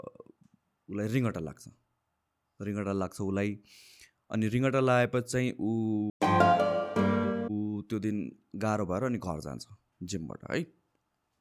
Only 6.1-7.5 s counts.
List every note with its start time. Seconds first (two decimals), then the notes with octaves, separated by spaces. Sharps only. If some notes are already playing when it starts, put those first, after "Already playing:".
6.22 G2 F3 G5
6.40 F5
6.59 D5
6.96 G2 G3 A#3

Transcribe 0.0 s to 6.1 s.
उसलाई रिङ्गटा लाग्छ। रिङ्गटा लाग्छ उसलाई अनि रिङ्गटा लगाएपछि चाहिँ ऊ